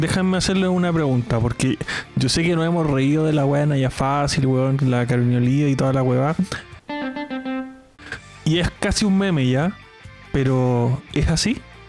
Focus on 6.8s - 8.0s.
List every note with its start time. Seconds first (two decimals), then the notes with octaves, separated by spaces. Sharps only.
6.89 D4
7.02 C4
7.16 D4
7.30 C4
7.45 C4